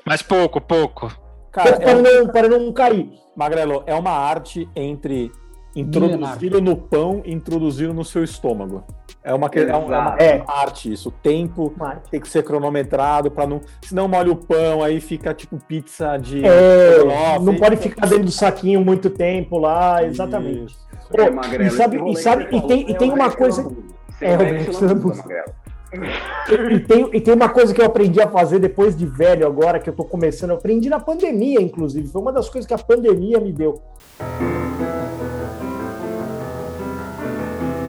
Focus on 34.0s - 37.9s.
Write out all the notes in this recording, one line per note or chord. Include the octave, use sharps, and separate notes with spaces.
E1
E2 D3 F3
F2
E3 B3 E4
E1
E2 B2 B3
A2
G3 C4
A2
F3 A3
F1
E2 B2
E2
C3 G3
C2
B2 A3 D4
E2
C3 E3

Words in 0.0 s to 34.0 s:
Mas pouco, pouco. Cara, para, é um- não, para não cair. Magrelo, é uma arte entre introduzir no pão e introduzir no seu estômago. É uma, que- é uma, é uma É. arte isso. O tempo tem que ser cronometrado para não. Senão molha o pão, aí fica tipo pizza de. É, não pode fica- ficar dentro do saquinho muito tempo lá, exatamente. Isso. Pô, É, Magrelo, e sabe, e, sabe, e tem, e tem é uma coisa. É, Lambu. Magrelo. E tem, e tem uma coisa que eu aprendi a fazer depois de velho agora, que eu tô começando. Eu aprendi na pandemia, inclusive. Foi uma das coisas que a pandemia me deu.